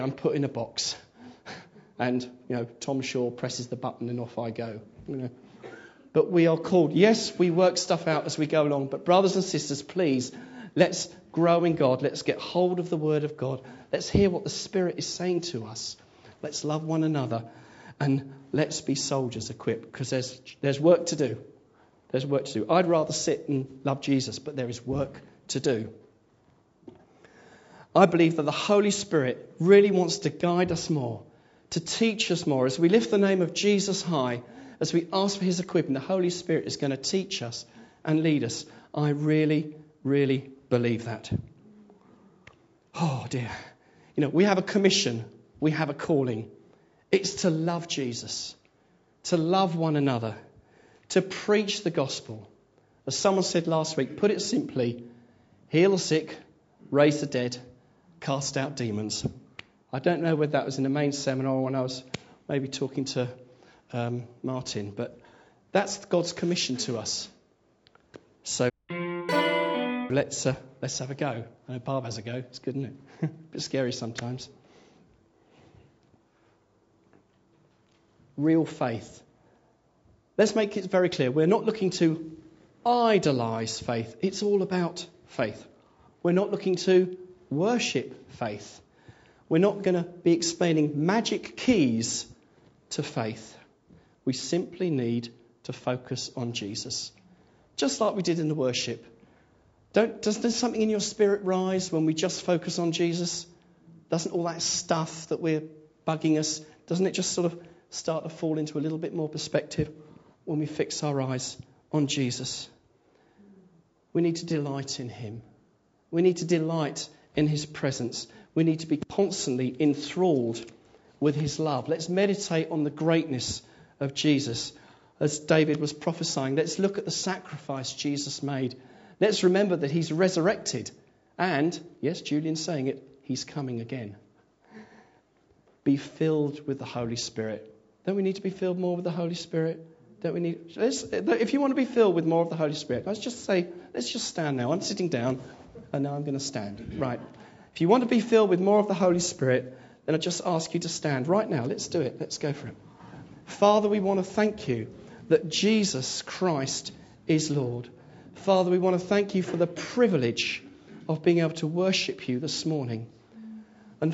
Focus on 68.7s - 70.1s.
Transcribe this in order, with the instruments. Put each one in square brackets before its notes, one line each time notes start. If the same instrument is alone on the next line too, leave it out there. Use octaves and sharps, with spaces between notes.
[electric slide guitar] F3
[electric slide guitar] F3 E4 [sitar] D4 B4
[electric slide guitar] B3